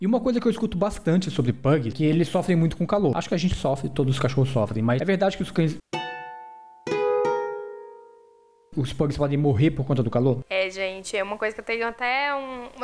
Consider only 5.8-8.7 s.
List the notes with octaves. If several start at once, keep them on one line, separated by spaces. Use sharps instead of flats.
F#5 A5
G#4 B4
A#4